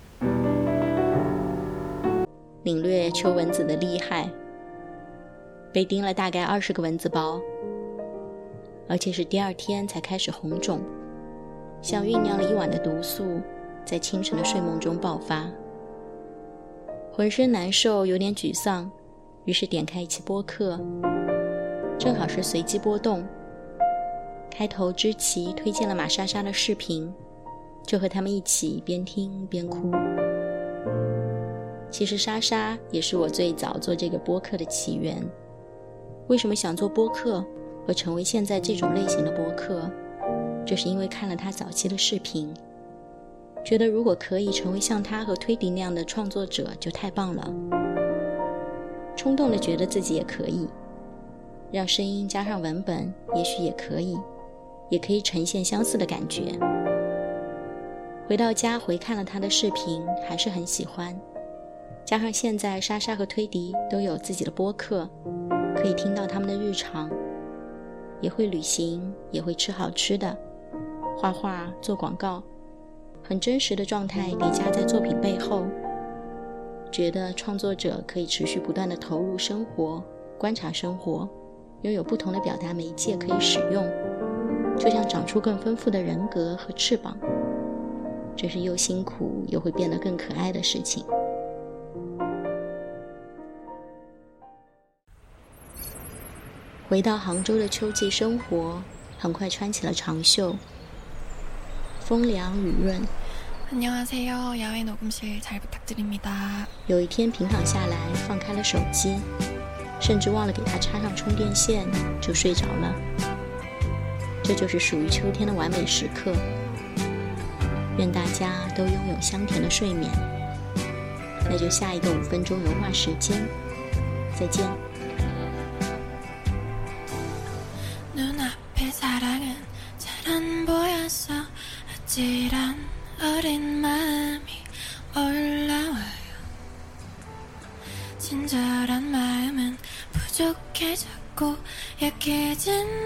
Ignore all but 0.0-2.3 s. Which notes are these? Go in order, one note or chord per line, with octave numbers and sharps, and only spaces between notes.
E2 B2 G3
D4
E4
E4
F#4
G1 G2 F#3 G4
A2 F#3 A3 F#4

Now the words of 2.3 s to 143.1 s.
领略秋蚊子的厉害，被叮了大概二十个蚊子包，而且是第二天才开始红肿，像酝酿了一晚的毒素，在清晨的睡梦中爆发，浑身难受，有点沮丧，于是点开一期播客，正好是随机波动。开头，知奇推荐了马莎莎的视频，就和他们一起边听边哭。其实莎莎也是我最早做这个播客的起源。为什么想做播客和成为现在这种类型的播客？就是因为看了他早期的视频，觉得如果可以成为像他和推迪那样的创作者，就太棒了。冲动的觉得自己也可以，让声音加上文本，也许也可以。也可以呈现相似的感觉。回到家回看了他的视频，还是很喜欢。加上现在莎莎和推迪都有自己的播客，可以听到他们的日常，也会旅行，也会吃好吃的，画画、做广告，很真实的状态叠加在作品背后。觉得创作者可以持续不断的投入生活，观察生活，拥有不同的表达媒介可以使用。就像长出更丰富的人格和翅膀，这是又辛苦又会变得更可爱的事情。回到杭州的秋季生活，很快穿起了长袖，风凉雨润。有一天平躺下来，放开了手机，甚至忘了给它插上充电线，就睡着了。这就是属于秋天的完美时刻。愿大家都拥有香甜的睡眠。那就下一个五分钟融化时间，再见。 약해진